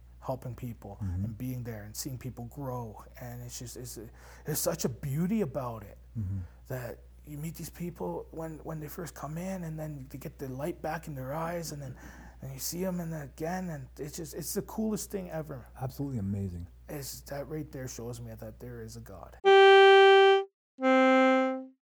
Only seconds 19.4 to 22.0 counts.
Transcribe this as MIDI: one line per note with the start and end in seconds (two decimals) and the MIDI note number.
19.45 20.38 67
20.81 21.68 60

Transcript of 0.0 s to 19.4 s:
helping people mm-hmm. and being there and seeing people grow. And it's just it's there's such a beauty about it mm-hmm. that you meet these people when when they first come in and then they get the light back in their eyes and then and you see them and then again and it's just it's the coolest thing ever Absolutely amazing. it's that right there shows me that there is a God,